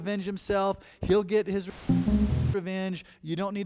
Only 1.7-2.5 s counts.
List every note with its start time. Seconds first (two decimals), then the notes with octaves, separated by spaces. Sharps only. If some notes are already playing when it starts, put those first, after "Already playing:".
1.89 A#2 F3 C4
2.06 C2 G#3 A3
2.29 E2 B2 D3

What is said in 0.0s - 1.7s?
avenge himself. He'll get his